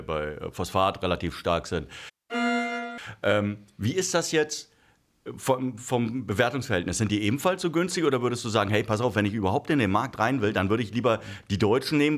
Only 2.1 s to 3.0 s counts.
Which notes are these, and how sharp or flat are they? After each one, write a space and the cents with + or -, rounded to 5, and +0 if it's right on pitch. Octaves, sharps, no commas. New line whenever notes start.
B3 -30 F5 +0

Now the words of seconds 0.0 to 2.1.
bei Phosphat relativ stark sind.